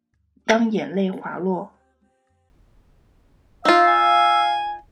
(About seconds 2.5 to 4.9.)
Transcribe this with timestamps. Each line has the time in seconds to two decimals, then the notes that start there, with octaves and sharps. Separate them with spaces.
3.65 D#4 F4 F5 E6
3.87 G#5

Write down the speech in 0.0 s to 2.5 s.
当眼泪滑落，